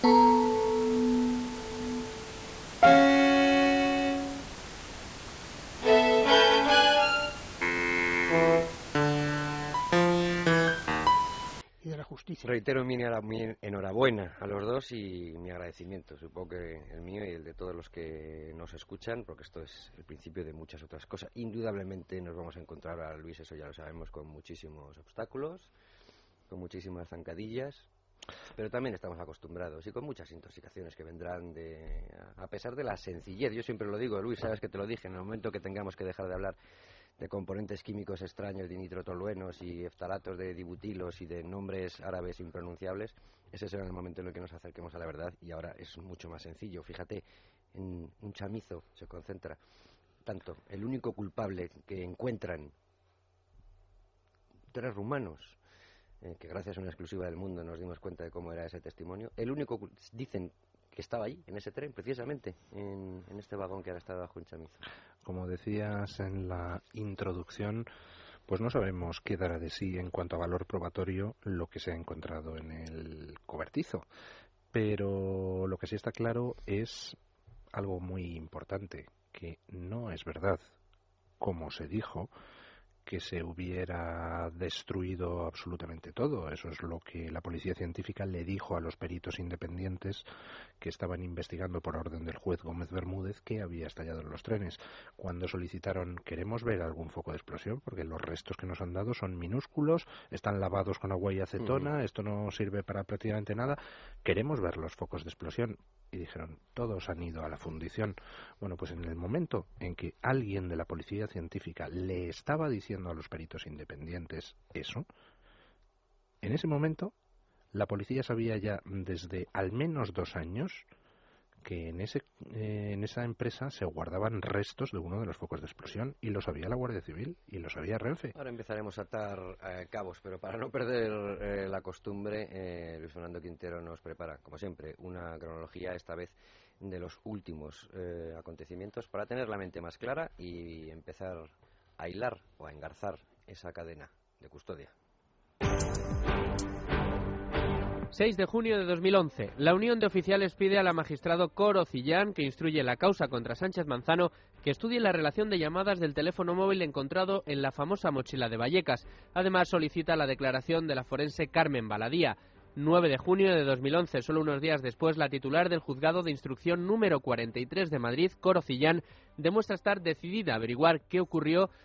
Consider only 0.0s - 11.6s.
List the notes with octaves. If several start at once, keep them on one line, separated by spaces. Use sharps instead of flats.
B3 A4 A#5 C#6
C#4 F#4 F5
B3 A4 E5
A3 C#4 B4 G6
D4 G#5 F#6
F6
F2
E3
D3
B5
F3
E3
G6
D#2
B5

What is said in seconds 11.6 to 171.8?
y de la justicia. Reitero mi, enhorabuena a los dos y mi agradecimiento, supongo que el mío y el de todos los que nos escuchan, porque esto es el principio de muchas otras cosas. Indudablemente nos vamos a encontrar a Luis, eso ya lo sabemos, con muchísimos obstáculos, con muchísimas zancadillas pero también estamos acostumbrados y con muchas intoxicaciones que vendrán de a pesar de la sencillez yo siempre lo digo Luis sabes que te lo dije en el momento que tengamos que dejar de hablar de componentes químicos extraños de nitrotoluenos y eftalatos de dibutilos y de nombres árabes impronunciables ese será el momento en el que nos acerquemos a la verdad y ahora es mucho más sencillo. Fíjate en un chamizo se concentra tanto, el único culpable que encuentran tres rumanos, eh, que gracias a una exclusiva del mundo nos dimos cuenta de cómo era ese testimonio, el único, dicen que estaba ahí, en ese tren, precisamente, en, en este vagón que ahora está bajo un chamizo. Como decías en la introducción, pues no sabemos qué dará de sí en cuanto a valor probatorio lo que se ha encontrado en el cobertizo. Pero lo que sí está claro es algo muy importante, que no es verdad, como se dijo, que se hubiera destruido absolutamente todo. Eso es lo que la policía científica le dijo a los peritos independientes que estaban investigando por orden del juez Gómez Bermúdez que había estallado en los trenes. Cuando solicitaron queremos ver algún foco de explosión porque los restos que nos han dado son minúsculos, están lavados con agua y acetona, esto no sirve para prácticamente nada, queremos ver los focos de explosión y dijeron, todos han ido a la fundición. Bueno, pues en el momento en que alguien de la policía científica le estaba diciendo a los peritos independientes eso, en ese momento la policía sabía ya desde al menos dos años que en, ese, eh, en esa empresa se guardaban restos de uno de los focos de explosión y lo sabía la Guardia Civil y lo sabía Renfe. Ahora empezaremos a atar eh, cabos, pero para no perder eh, la costumbre, Luis Fernando Quintero nos prepara, como siempre, una cronología, esta vez de los últimos acontecimientos, para tener la mente más clara y empezar a hilar o a engarzar esa cadena de custodia. 6 de junio de 2011. La Unión de Oficiales pide al magistrado Coro Cillán, que instruye la causa contra Sánchez Manzano, que estudie la relación de llamadas del teléfono móvil encontrado en la famosa mochila de Vallecas. Además, solicita la declaración de la forense Carmen Baladía. 9 de junio de 2011, solo unos días después, la titular del juzgado de instrucción número 43 de Madrid, Coro Cillán, demuestra estar decidida a averiguar qué ocurrió